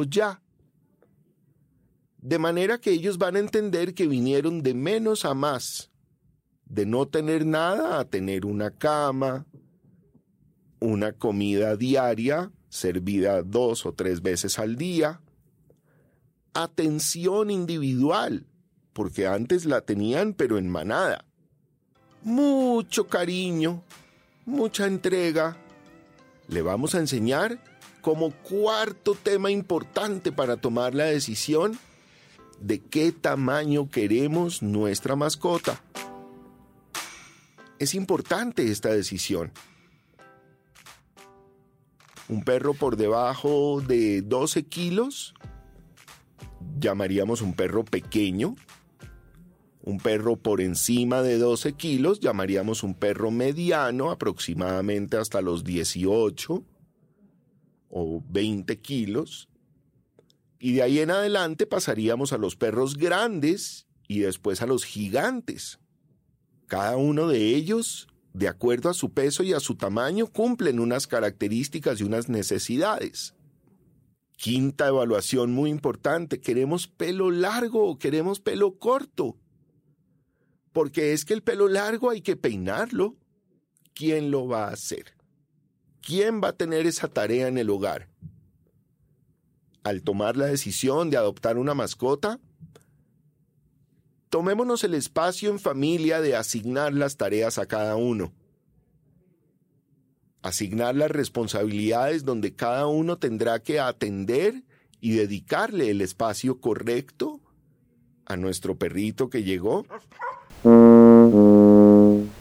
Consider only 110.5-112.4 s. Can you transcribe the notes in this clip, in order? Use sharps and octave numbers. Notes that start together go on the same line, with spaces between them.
A#2
G#2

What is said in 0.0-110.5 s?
ya. De manera que ellos van a entender que vinieron de menos a más, de no tener nada a tener una cama, una comida diaria servida dos o tres veces al día, atención individual, porque antes la tenían pero en manada, mucho cariño, mucha entrega. Le vamos a enseñar como cuarto tema importante para tomar la decisión de qué tamaño queremos nuestra mascota. Es importante esta decisión. Un perro por debajo de 12 kilos llamaríamos un perro pequeño. Un perro por encima de 12 kilos llamaríamos un perro mediano, aproximadamente hasta los 18 o 20 kilos. Y de ahí en adelante pasaríamos a los perros grandes y después a los gigantes. Cada uno de ellos, de acuerdo a su peso y a su tamaño, cumplen unas características y unas necesidades. Quinta evaluación muy importante, ¿queremos pelo largo o queremos pelo corto? Porque es que el pelo largo hay que peinarlo. ¿Quién lo va a hacer? ¿Quién va a tener esa tarea en el hogar? al tomar la decisión de adoptar una mascota? Tomémonos el espacio en familia de asignar las tareas a cada uno. Asignar las responsabilidades donde cada uno tendrá que atender y dedicarle el espacio correcto a nuestro perrito que llegó.